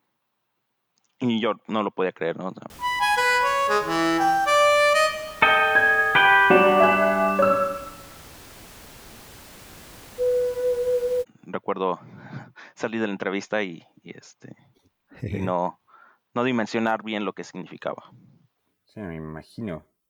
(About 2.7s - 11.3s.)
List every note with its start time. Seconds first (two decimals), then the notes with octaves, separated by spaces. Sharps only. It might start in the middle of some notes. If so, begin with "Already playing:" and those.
2.81 B5
3.01 G#5
3.17 B4
3.43 C#5
3.69 G#3
3.83 E3
4.20 G5
4.46 D5
4.94 D#5
5.42 A4 D#5 G5
5.75 G#6
6.15 G4 B4 G5
6.50 F#3 G3 D4 F#4 D5
6.80 E5 G#5 F#6
7.39 C#5 E6
10.19 B4